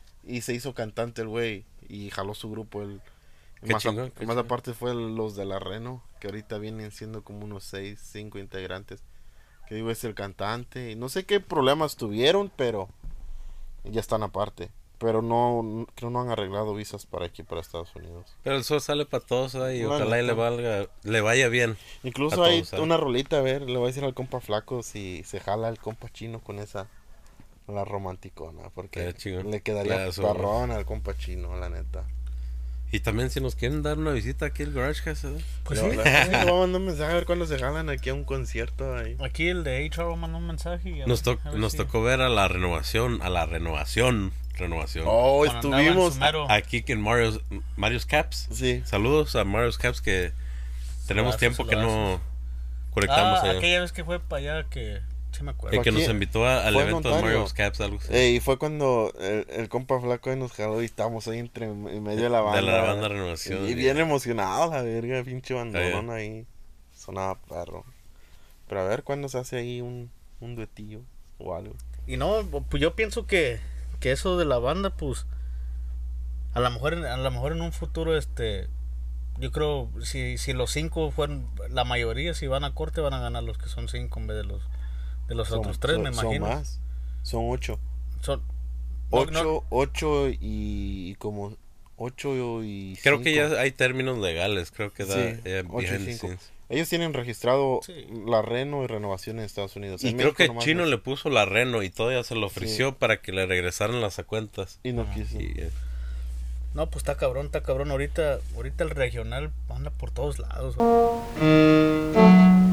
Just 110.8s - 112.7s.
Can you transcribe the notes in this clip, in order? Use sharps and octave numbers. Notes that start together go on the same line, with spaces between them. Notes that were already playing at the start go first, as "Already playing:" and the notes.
Already playing: A#3
D#3
F#3 A3